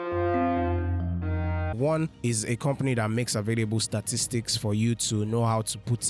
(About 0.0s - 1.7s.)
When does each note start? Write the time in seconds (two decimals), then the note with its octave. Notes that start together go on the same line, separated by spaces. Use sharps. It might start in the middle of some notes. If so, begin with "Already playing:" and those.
Already playing: F3
0.12 F#2
0.34 C4
0.57 F2
0.78 F2
1.00 F3
1.22 F2 D#3
1.44 F2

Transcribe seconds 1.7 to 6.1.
One is a company that makes available statistics for you to know how to put